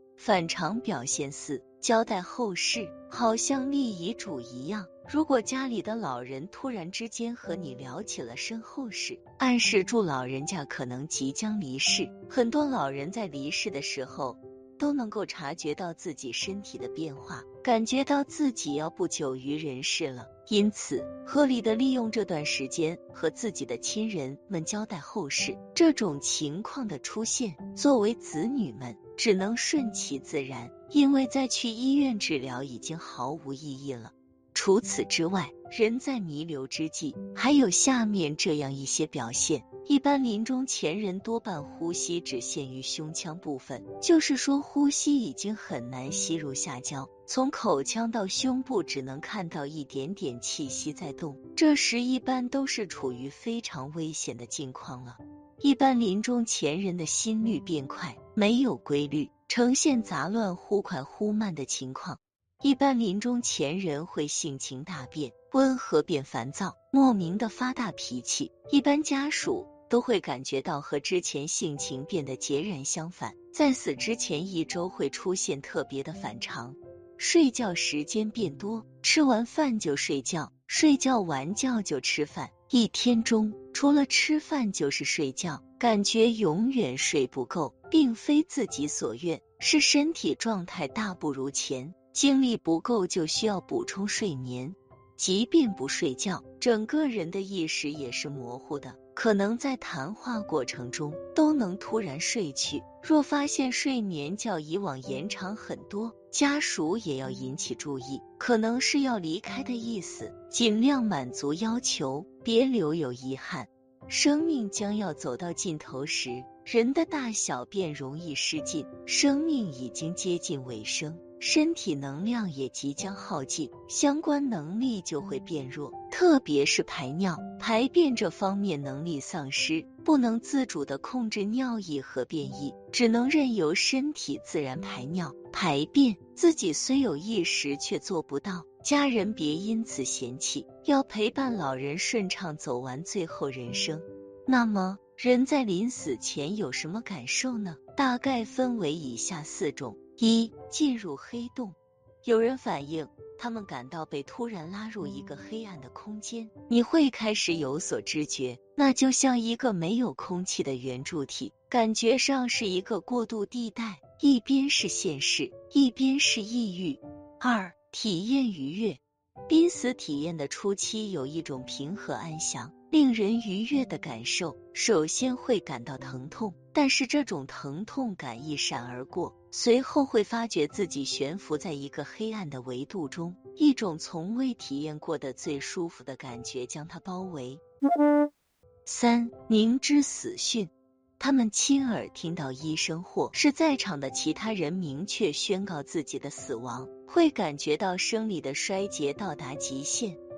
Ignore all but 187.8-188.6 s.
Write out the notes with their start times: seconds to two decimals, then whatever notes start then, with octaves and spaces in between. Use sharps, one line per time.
187.82 C#4
187.89 F5
187.97 D4